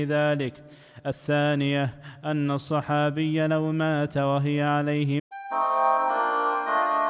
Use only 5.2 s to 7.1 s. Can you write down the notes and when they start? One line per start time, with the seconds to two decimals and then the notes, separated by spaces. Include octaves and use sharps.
5.32 G5
5.51 A3 C4 D#4 G5
6.08 A#3 D4 F4
6.66 A3 D4 F4 D#5
6.85 D#5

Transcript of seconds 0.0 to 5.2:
ذلك. الثانية أن الصحابي لو مات وهي عليه